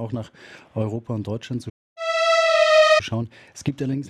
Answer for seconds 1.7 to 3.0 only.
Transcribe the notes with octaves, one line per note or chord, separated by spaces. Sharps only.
E5
D#5